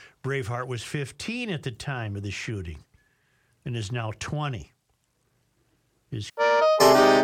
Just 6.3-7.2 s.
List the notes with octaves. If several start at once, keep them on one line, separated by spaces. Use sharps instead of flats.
A#4 D5
D#5
C3 G#4 A4 D5 C6
G#3 D#4 G4